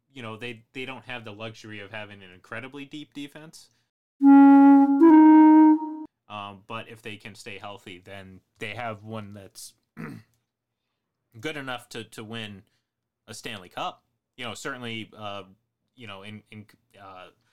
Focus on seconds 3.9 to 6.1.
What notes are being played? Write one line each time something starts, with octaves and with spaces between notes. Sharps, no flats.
C#4
E4
D#4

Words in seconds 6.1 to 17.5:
Um, but if they can stay healthy, then they have one that's good enough to to win a Stanley Cup. You know, certainly. Uh, you know, in in uh,